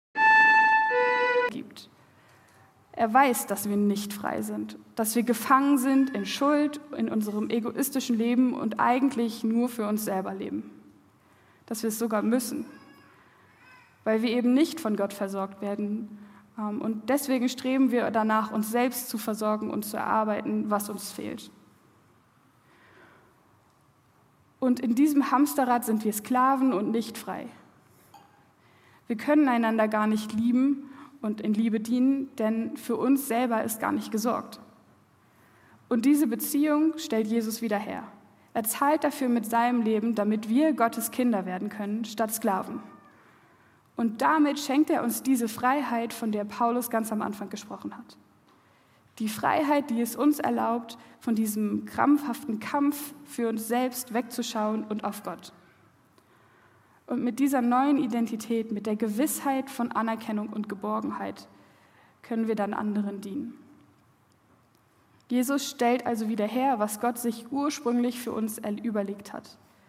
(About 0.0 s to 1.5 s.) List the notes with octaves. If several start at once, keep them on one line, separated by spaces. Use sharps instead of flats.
A5
B4